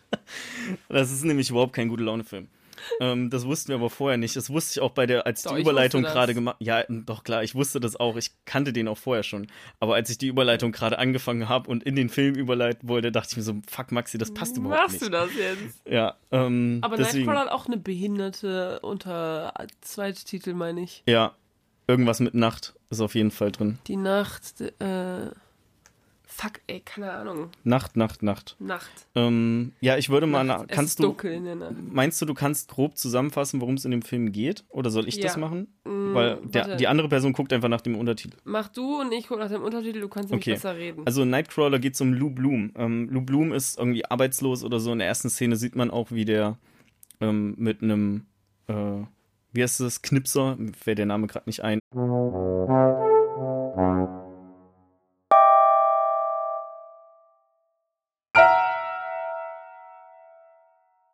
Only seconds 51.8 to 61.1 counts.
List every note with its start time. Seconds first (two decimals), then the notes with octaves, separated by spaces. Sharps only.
51.95 B2
52.30 F#2
52.67 C3
52.99 A4
53.36 C3
53.75 F#2
55.31 D#5 E5 G5 D6
58.35 E5 F#5 A#5 F6 D7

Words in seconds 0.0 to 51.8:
das ist nämlich überhaupt kein gute Laune-Film. Ähm, das wussten wir aber vorher nicht. Das wusste ich auch bei der, als Doch, die Überleitung gerade gemacht. Ja, doch klar, ich wusste das auch. Ich kannte den auch vorher schon. Aber als ich die Überleitung gerade angefangen habe und in den Film überleiten wollte, dachte ich mir so, fuck Maxi, das passt überhaupt Machst du nicht. das jetzt? Ja, ähm, Aber deswegen, Nightcrawler hat auch eine behinderte unter Zweittitel, meine ich. Ja, irgendwas mit Nacht ist auf jeden Fall drin. Die Nacht, äh, fuck, ey, keine Ahnung. Nacht, Nacht, Nacht. Nacht. Ähm, ja, ich würde mal, Nacht. na, es kannst du, dunkel Nacht. meinst du, du kannst grob zusammenfassen, worum es in dem Film geht? Oder soll ich das Ja. machen? Mm, Weil der, die andere Person guckt einfach nach dem Untertitel. Mach du und ich guck nach dem Untertitel, du kannst Okay. besser reden. Also in Nightcrawler geht es um Lou Bloom. Ähm, Lou Bloom ist irgendwie arbeitslos oder so. In der ersten Szene sieht man auch, wie der ähm, mit einem, äh, wie heißt das, Knipser, fällt der Name gerade nicht ein.